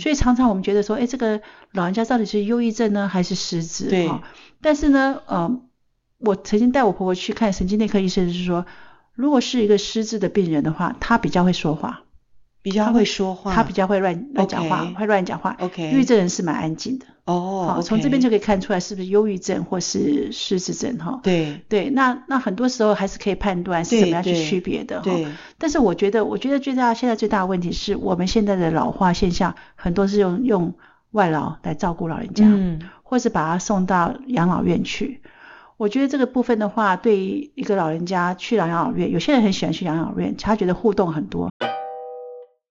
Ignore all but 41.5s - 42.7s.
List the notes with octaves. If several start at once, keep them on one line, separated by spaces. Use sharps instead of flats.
B4 D5 D#5 G5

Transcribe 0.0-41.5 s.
所以常常我们觉得说，哎，这个老人家到底是忧郁症呢，还是失智？对。但是呢，呃，我曾经带我婆婆去看神经内科医生，是说，如果是一个失智的病人的话，他比较会说话，比较会说话，他比较会乱乱讲话，会乱讲话。OK。忧郁症人是蛮安静的。哦，好，从这边就可以看出来是不是忧郁症或是失智症哈。对对，那那很多时候还是可以判断是怎么样去区别的哈。对。但是我觉得，我觉得最大现在最大的问题是我们现在的老化现象，很多是用用外劳来照顾老人家，嗯，或是把他送到养老院去。我觉得这个部分的话，对一个老人家去养老院，有些人很喜欢去养老院，他觉得互动很多。